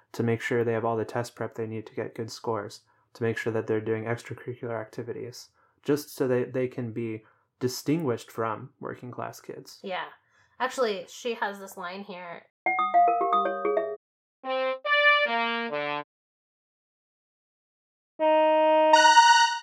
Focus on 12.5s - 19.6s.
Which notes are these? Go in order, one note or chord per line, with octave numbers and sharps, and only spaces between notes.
F#5
D#6
F5
A#4
G4
D#6
C#5
G#4
E5
C4
D5
A#3
D3
D#4
A#5 F#6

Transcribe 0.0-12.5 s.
to make sure they have all the test prep they need to get good scores, to make sure that they're doing extracurricular activities, just so that they can be distinguished from working class kids. Yeah. Actually, she has this line here.